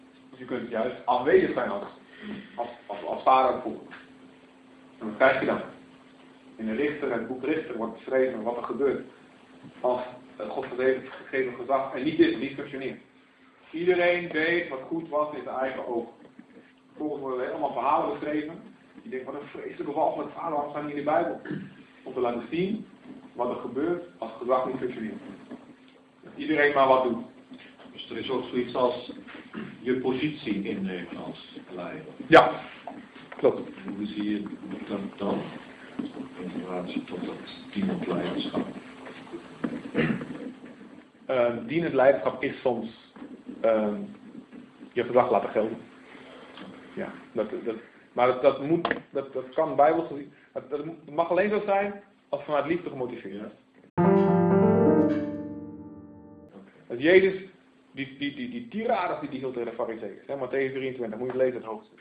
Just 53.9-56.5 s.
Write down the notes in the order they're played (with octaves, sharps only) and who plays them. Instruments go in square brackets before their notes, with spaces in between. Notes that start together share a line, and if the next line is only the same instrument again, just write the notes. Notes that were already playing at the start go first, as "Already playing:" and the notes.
[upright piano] F3
G3
F3
G3
A3
A#3
D#4
D4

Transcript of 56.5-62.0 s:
Dat Jezus, die, die, die, die tirades die die hield tegen de fariseeën, Matthäus 23, moet je lezen het hoofdstuk.